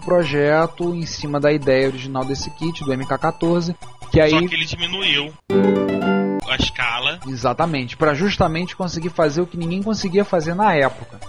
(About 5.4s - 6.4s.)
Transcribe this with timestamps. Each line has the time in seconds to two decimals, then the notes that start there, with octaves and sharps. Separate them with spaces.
5.50 D3 G3 B3 D4 G4
5.64 G#4
5.76 D5
5.88 E5
6.01 D3 G3 B3 D4 F5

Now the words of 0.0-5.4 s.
projeto em cima da ideia original desse kit, do MK14, que aí... Só que ele diminuiu